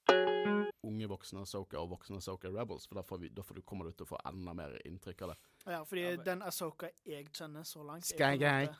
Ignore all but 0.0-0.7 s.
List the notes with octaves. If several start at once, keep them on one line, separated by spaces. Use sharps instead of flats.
F#3 G#4
G#4
G#3